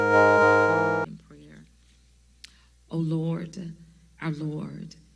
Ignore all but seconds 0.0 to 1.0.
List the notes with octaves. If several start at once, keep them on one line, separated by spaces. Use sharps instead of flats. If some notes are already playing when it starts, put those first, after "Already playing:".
Already playing: G#2 A#4
G#3
G#2
E3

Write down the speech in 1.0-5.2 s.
in prayer? O oh Lord, our Lord,